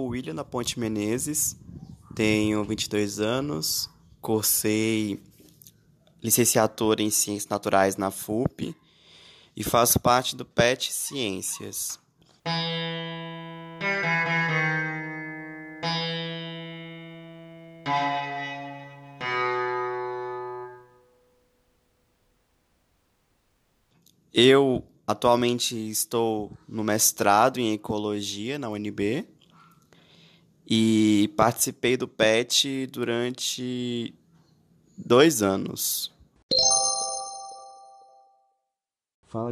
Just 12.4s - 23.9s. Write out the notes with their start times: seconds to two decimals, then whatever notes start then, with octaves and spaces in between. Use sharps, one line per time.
12.46 E3
13.81 G3
14.03 E3
14.26 E3
14.48 D#3
15.83 E3
17.86 C#3
19.21 B2